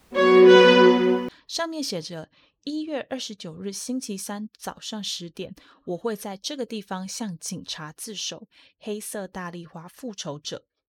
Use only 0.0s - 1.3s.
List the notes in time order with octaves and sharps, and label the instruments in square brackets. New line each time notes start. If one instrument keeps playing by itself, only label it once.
[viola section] F#3 B3 C#5
B4